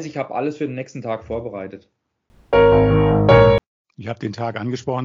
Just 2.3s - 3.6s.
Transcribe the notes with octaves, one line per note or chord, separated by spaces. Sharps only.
G#1 A#4 C#5
G#1
D#3
G#2
A#1 A#4 C#5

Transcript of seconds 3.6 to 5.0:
Ich habe den Tag angesprochen.